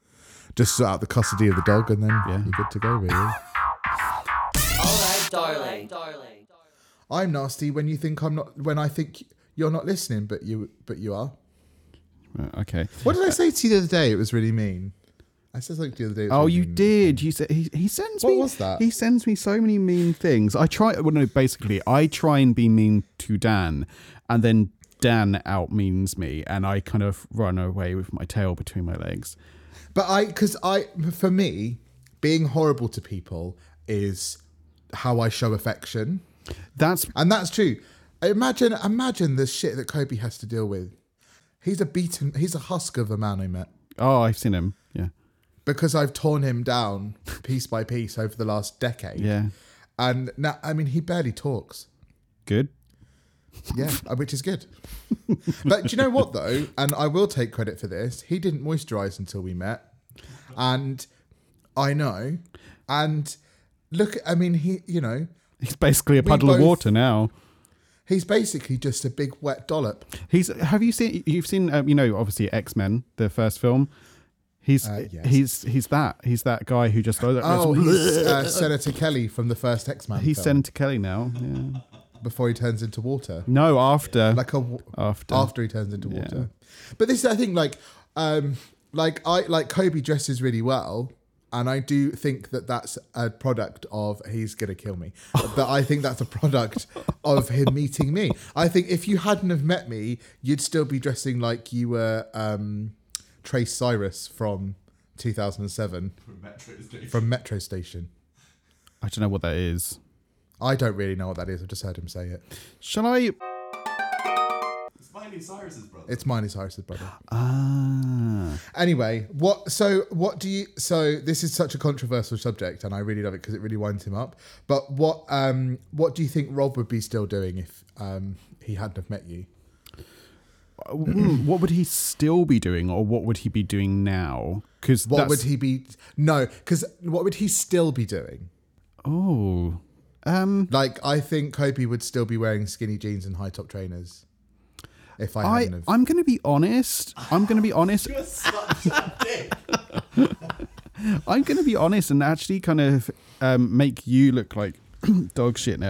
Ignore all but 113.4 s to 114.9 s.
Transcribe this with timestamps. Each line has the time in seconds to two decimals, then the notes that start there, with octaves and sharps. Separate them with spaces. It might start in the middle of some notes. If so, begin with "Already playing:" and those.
Already playing: F#4 C5 D#5
113.73 D6
113.86 A5
113.99 G5
114.12 F#5
114.19 C6
114.24 F#4 A#4 D#5 D6
114.36 D#6
114.50 D6
114.62 C6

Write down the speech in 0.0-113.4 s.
just sort out the custody of the dog and then Yeah. you're good to go really Alright, darling. darling. i'm nasty when you think i'm not when i think you're not listening but you but you are Right, Okay. what did i say to you the other day it was really mean i said something the other day Oh, you mean. did. You said he, he sends What me. was that? He sends me so many mean things. I try. Well, no, basically, I try and be mean to Dan, and then Dan out means me, and I kind of run away with my tail between my legs. But I, because I, for me, being horrible to people is how I show affection, That's and that's true. Imagine, imagine the shit that Kobe has to deal with. He's a beaten, he's a husk of a man I met oh, I've seen him. Yeah, because I've torn him down piece by piece over the last decade. yeah, and now, I mean, he barely talks. good. Yeah, which is good. but do you know what though? And I will take credit for this. He didn't moisturize until we met, and I know. And look, I mean, he, you know, He's basically a puddle of water now. He's basically just a big wet dollop. He's. Have you seen? You've seen. Um, you know, obviously X Men, the first film. He's Uh, yes. he's he's that he's that guy who just Oh, he's uh, Senator Kelly from the first X Men. he's Senator Kelly now. Yeah. before he turns into water. No, after Like a after after he turns into water. But this, I think, like, um, like I like Kobe dresses really well, and I do think that that's a product of he's gonna kill me. but I think that's a product of him meeting me. I think if you hadn't have met me, you'd still be dressing like you were um, Trace Cyrus from 2007 from Metro Station. I don't know what that is. I don't really know what that is. I've just heard him say it. Shall I?